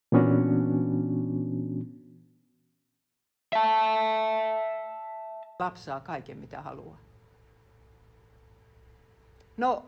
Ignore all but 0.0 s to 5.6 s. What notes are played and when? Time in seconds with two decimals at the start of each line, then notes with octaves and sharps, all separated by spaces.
0.12 A#2 E3 B3 C#4 D4 F#4
3.53 E5 A5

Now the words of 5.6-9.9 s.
lapsi saa kaiken mitä haluaa. No,